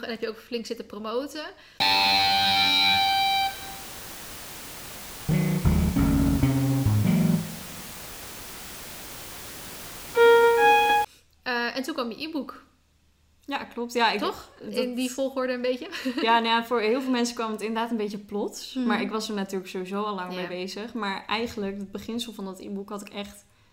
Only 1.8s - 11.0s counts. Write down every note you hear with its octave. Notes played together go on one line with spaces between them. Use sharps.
G5 A5
D#3 F3 F#3
F1 D#2 F3 G#3
F#1 D#2 A3 C#4
C3 C4 C#4
D2 G#2
E3 F#3 G#3 A#3
A#4
G#5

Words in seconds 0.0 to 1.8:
En heb je ook flink zitten promoten.